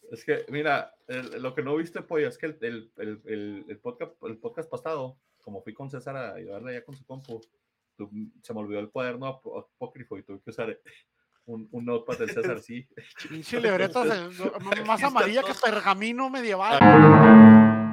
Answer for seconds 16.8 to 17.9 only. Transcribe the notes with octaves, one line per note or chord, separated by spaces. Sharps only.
G#2
D#3
D#3
A2
A2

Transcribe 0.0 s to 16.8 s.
Es que, mira, el- lo que no viste, pollo, es que el, el- el- el- el podcast, el podcast pasado, como fui con César a ayudarle allá con su compu, tu- se me olvidó el cuaderno ap- apócrifo y tuve que usar un, un notepad del César, sí. Pinche libretas de- más amarilla que pergamino medieval.